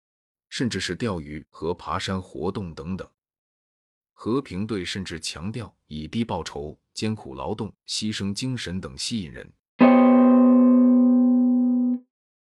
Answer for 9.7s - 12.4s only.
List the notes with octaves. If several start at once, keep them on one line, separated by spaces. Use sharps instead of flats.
B3 G4 C5 C#5 D#5